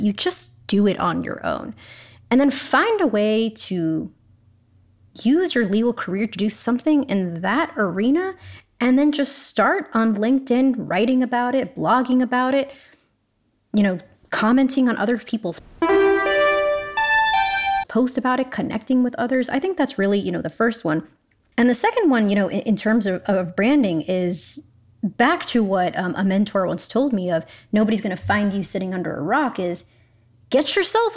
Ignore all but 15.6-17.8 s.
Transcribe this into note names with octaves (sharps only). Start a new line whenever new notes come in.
E4
G4
D5
A5
G5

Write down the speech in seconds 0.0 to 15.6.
You just do it on your own. And then find a way to use your legal career to do something in that arena. And then just start on LinkedIn writing about it, blogging about it, you know, commenting on other people's